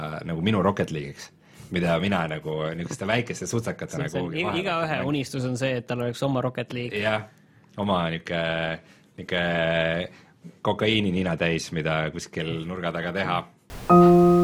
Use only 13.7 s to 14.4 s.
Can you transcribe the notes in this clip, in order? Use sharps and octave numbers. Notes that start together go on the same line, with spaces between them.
F3 D#6